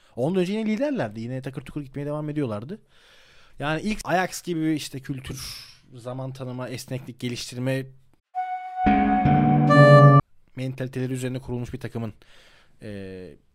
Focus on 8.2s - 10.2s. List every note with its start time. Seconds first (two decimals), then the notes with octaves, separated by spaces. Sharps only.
8.35 F#5
8.86 G#3 C#4
9.25 D3 G3 A#3
9.69 C#3 D5